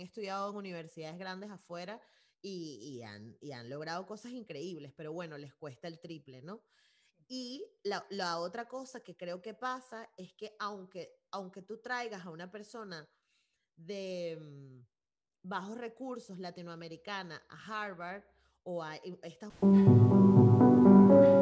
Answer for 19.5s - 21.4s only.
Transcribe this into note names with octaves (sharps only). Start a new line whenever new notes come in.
G3
B2
G3
B2
B3
G3
C#4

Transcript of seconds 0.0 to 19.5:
ha estudiado en universidades grandes afuera y, y, han, y han logrado cosas increíbles, pero bueno, les cuesta el triple, ¿no? Y la, otra cosa que creo que pasa es que aunque, aunque tú traigas a una persona de mm, bajos recursos latinoamericana a Harvard o a estas